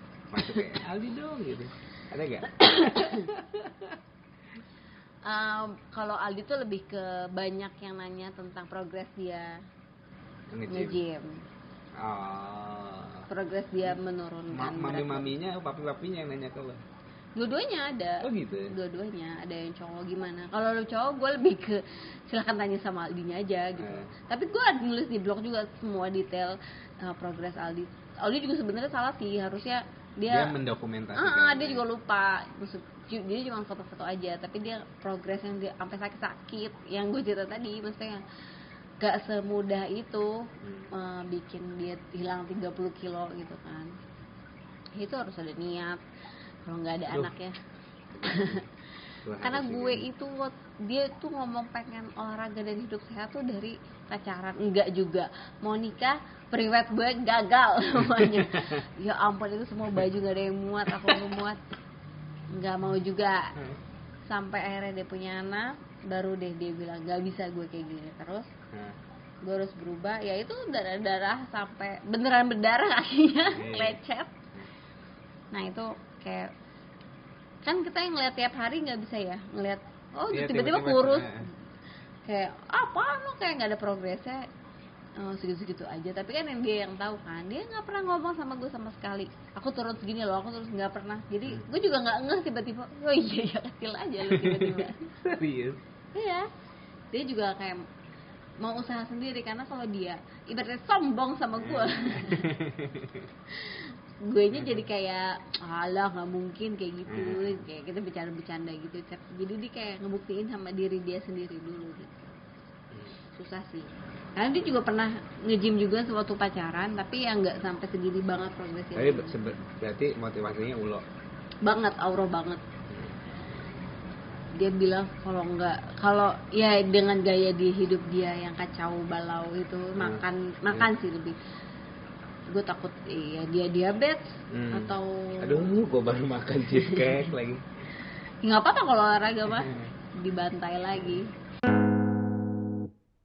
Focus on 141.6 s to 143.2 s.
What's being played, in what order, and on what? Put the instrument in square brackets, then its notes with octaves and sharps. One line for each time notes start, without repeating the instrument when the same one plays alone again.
[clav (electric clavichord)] G#2 B3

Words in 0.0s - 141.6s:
masuk kayak Aldi dong gitu ada gak Um, kalau Aldi tuh lebih ke banyak yang nanya tentang progres dia Nge-gym. Oh. progres dia menurunkan Ma- berat mami-maminya, papi-papinya yang nanya ke lo. dua-duanya ada Oh gitu. ya? dua-duanya ada yang cowok gimana kalau lu cowok gue lebih ke silahkan tanya sama Aldinya aja gitu Eh. tapi gue nulis di blog juga semua detail uh, progres Aldi Aldi juga sebenarnya salah sih harusnya Dia, dia mendokumentasikan. Ah, dia juga lupa Maksud, dia cuma foto-foto aja tapi dia progres yang dia sampai sakit-sakit yang gue cerita tadi maksudnya gak semudah itu Hmm. uh, bikin dia hilang 30 kilo gitu kan itu harus ada niat kalau nggak ada Duh. anak ya Gua karena gue itu dia tuh ngomong pengen olahraga dan hidup sehat tuh dari pacaran enggak juga. Mau nikah priwet gue gagal semuanya. Ya ampun itu semua baju gak ada yang muat aku nggak muat. Nggak mau juga. Hmm. sampai akhirnya dia punya anak baru deh dia bilang nggak bisa gue kayak gini terus. Nah, gue harus berubah. Ya itu darah darah sampai beneran berdarah kakinya Iya. lecet. Nah itu kayak kan kita yang ngeliat tiap hari nggak bisa ya? Ngeliat oh Iya, tiba-tiba tiba-tiba, kurus. eh. Kayak apa? Lo kayak nggak ada progresnya? Oh, segitu-segitu aja. Tapi kan yang dia yang tahu kan dia nggak pernah ngomong sama gue sama sekali. Aku turun segini loh aku terus nggak pernah. Jadi Hmm. gue juga nggak ngeh tiba-tiba. Oh iya ya kecil aja lu tiba-tiba. Serius. Iya. Dia juga kayak mau usaha sendiri karena kalau dia ibaratnya sombong sama gue, gue nya jadi kayak alah nggak mungkin kayak gitu, Hmm. kayak kita bercanda-bercanda gitu. Jadi dia kayak ngebuktiin sama diri dia sendiri dulu gitu. Susah sih. Karena dia juga pernah nge-gym juga sewaktu pacaran, tapi ya nggak sampai segini banget progresnya. Tapi berarti motivasinya ulo. banget, auro banget. dia bilang kalau nggak kalau ya dengan gaya di hidup dia yang kacau balau itu makan makan sih lebih gue takut ya dia diabetes Hmm. atau Aduh, gue baru makan cheesecake lagi. Nggak apa-apa kalau olahraga mah dibantai lagi